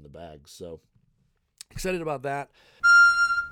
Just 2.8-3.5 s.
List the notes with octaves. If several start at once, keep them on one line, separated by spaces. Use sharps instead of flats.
F6